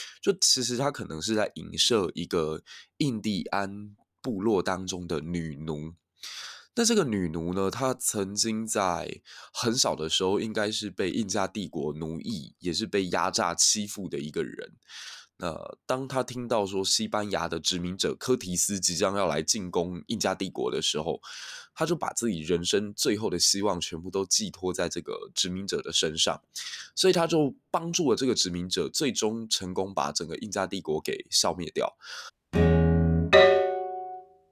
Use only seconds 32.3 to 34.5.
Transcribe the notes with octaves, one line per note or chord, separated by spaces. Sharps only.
E2 G#3 C#4
F#4 G4 C#5 D#5